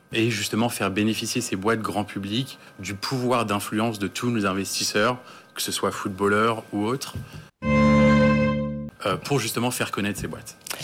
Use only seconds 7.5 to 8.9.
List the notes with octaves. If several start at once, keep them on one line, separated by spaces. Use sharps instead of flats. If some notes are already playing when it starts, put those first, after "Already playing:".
D2 C5